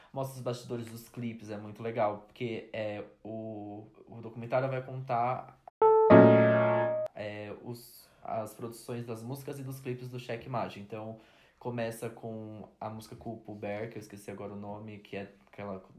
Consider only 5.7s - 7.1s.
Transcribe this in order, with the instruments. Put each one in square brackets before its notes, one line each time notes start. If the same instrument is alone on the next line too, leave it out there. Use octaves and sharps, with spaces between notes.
[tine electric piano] A4
[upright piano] A#2 F#3 A3 C#4 [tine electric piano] D#5